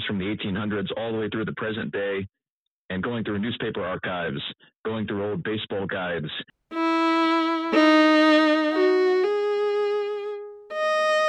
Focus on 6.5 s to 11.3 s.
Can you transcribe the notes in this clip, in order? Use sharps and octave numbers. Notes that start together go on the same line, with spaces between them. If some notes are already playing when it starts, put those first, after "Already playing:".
E4
D#4
F#4
G#4
D#5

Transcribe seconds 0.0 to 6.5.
from the 1800s all the way through the present day and going through newspaper archives, going through old baseball guides.